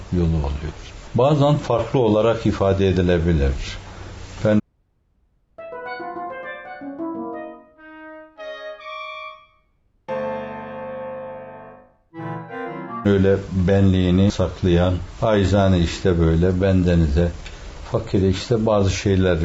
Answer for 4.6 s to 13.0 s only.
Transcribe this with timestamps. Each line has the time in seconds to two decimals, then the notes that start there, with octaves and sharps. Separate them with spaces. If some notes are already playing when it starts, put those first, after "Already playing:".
5.58 E5
5.72 B4
5.86 F#5
6.00 F4
6.16 F4
6.30 C5
6.43 D5
6.65 F#5
6.81 C#4
6.99 E4
7.15 A#3
7.33 D#5
7.77 D#4
8.37 C#4 G#4 D#5
8.78 D#5 C#6 D6
10.08 G1 A3 C5 A5
12.14 A#2 D3 E3 A3 E4
12.48 C4 A#4 B4 D5 F5 G5
12.66 D#3 F#3 C4 C#4 E4 F4
12.87 B2 A#3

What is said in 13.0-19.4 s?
öyle benliğini saklayan, aizane işte böyle bendenize, fakire işte bazı şeyler